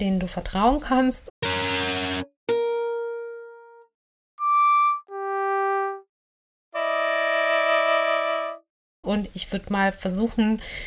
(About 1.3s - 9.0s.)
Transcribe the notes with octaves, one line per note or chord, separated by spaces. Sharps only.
C#4 A#4
A#4
D6
G4
E4 D5 D#5